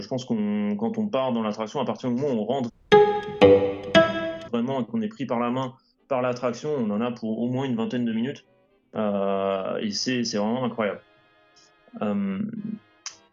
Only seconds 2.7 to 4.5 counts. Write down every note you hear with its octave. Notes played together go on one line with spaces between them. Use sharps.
G#4
G2
E4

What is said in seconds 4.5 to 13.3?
vraiment et qu'on est pris par la main par l'attraction, on en a pour au moins une vingtaine de minutes. Euh, et c'est, vraiment incroyable. Euh,